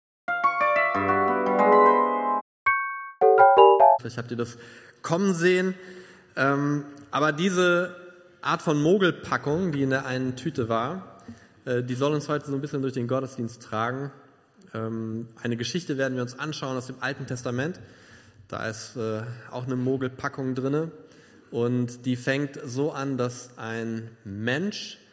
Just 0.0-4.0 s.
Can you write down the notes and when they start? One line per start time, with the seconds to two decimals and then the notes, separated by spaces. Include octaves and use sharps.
0.28 F5
0.44 C#6
0.61 D5
0.76 E5
0.94 G2
1.08 F#4
1.28 B3
1.46 G3
1.59 G#3
1.72 B5
1.86 C5
2.66 C#6 G6 C#7
3.21 G4 A4 C#5 F#5
3.38 C#5 G5 B5 F6
3.57 G4 A#4 D5 G#5 B5 F7
3.80 C#5 E5 F5 G#5 A5